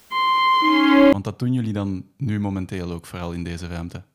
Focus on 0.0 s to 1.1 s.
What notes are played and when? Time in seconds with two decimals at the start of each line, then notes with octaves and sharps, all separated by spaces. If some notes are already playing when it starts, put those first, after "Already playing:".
0.13 C6
0.62 C#4 D#4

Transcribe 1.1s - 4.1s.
Want dat doen jullie dan nu momenteel ook, vooral in deze ruimte.